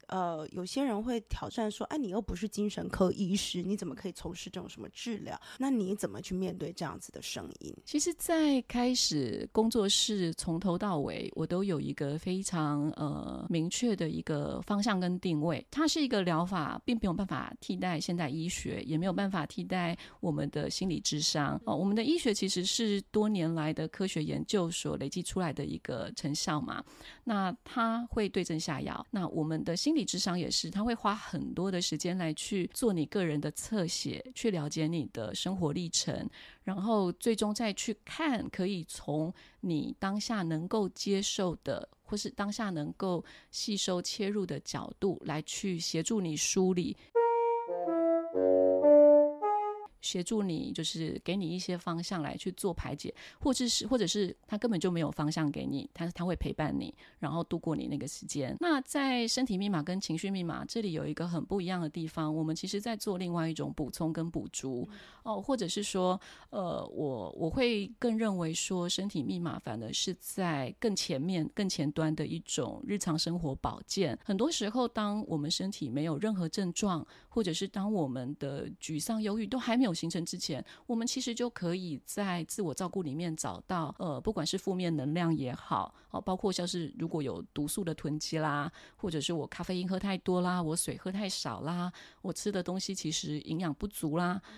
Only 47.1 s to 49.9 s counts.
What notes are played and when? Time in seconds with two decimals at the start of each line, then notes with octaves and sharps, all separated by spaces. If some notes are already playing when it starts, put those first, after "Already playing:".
47.15 A#4
47.68 F3
47.85 E4
48.34 F#2
48.82 D4
49.42 G#4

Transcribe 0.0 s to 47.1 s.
呃，有些人会挑战说：“哎，你又不是精神科医师，你怎么可以从事这种什么治疗？那你怎么去面对这样子的声音？”其实，在开始工作室从头到尾，我都有一个非常呃明确的一个方向跟定位。它是一个疗法，并没有办法替代现代医学，也没有办法替代我们的心理智商。哦，我们的医学其实是多年来的科学研究所累积出来的一个成效嘛。那它会对症下药。那我们的心理智商也是，他会花很多的时间来去做你个人的侧写，去了解你的生活历程，然后最终再去看，可以从你当下能够接受的，或是当下能够吸收切入的角度，来去协助你梳理。